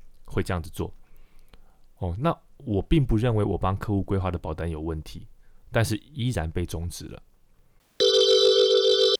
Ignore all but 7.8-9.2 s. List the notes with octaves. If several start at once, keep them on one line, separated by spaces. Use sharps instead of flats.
G4 A4 B4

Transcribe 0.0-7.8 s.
会这样子做。哦，那我并不认为我帮客户规划的保单有问题，但是依然被终止了。